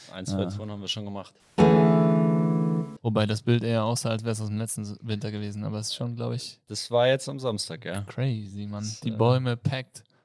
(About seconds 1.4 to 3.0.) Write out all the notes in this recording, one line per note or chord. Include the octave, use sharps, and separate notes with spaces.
D3 E3 A3 C#4 G#4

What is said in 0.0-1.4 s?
Ein, zwei. Touren haben wir schon gemacht.